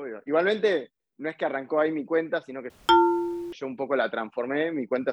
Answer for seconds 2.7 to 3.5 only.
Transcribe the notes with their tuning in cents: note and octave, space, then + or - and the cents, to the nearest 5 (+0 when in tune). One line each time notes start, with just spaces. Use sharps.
F4 -20 A5 +40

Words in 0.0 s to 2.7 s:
obvio. Igualmente, no es que arrancó ahí mi cuenta, sino que